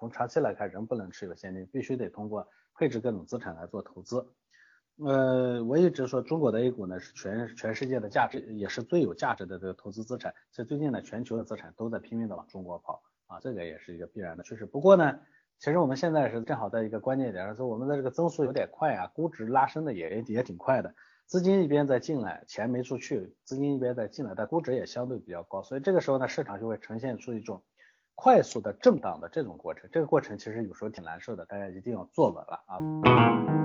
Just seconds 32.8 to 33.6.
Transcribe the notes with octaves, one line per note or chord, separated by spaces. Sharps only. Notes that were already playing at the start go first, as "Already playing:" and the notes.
Already playing: D#3
B2 G#3 B3 E4
A#2
D#3